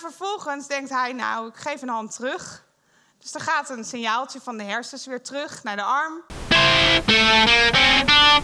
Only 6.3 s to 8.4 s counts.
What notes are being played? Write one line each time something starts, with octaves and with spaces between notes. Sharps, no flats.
E4 C5
A3 A4
A#3
C4 C#4
D4